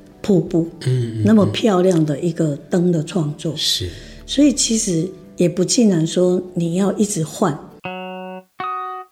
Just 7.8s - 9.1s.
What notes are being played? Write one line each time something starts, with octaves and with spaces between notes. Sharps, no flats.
F#3
F#4 D#6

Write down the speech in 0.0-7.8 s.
瀑布，嗯，那么漂亮的一个灯的创作，是，所以其实也不尽然说你要一直换。